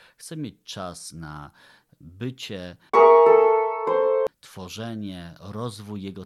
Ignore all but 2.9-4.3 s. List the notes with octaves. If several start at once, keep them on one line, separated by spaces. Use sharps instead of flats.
G#4 A#4 E5 C#6
A4
C5